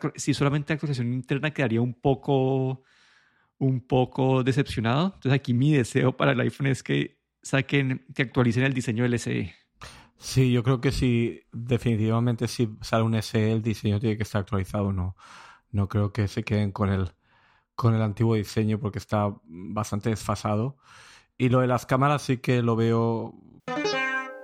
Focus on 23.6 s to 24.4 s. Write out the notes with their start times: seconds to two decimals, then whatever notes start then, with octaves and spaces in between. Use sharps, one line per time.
23.68 B3
23.76 D4
23.84 G#4
23.93 C4